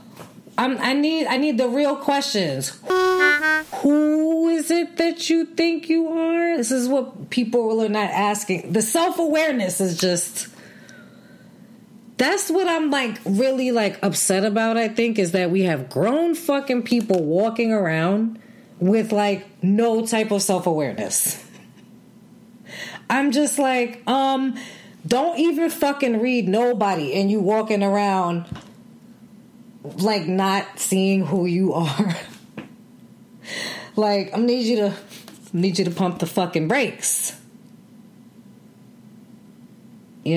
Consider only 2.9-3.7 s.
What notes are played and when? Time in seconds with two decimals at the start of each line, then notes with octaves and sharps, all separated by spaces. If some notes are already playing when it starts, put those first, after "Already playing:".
Already playing: F#4
3.20 D4
3.42 D#4